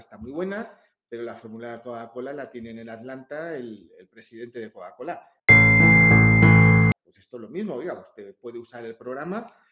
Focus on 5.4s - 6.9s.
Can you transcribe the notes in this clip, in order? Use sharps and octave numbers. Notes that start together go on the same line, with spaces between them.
A1 C7
A2 E3
A1
A2 E3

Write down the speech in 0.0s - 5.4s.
está muy buena, pero la fórmula de Coca-Cola la tiene en Atlanta el, presidente de Coca-Cola.